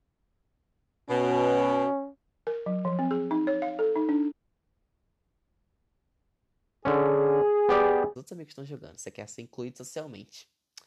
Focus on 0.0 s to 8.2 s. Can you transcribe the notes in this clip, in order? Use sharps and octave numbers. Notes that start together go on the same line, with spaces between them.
B2 C#4
A#4
F#3
F3
C4
G#4
D#4
C#5
F5
A4
D#4
D4
D3 C#4 G#4
B3 G4 D5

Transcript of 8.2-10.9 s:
outros amigos estão jogando, você quer ser incluído socialmente.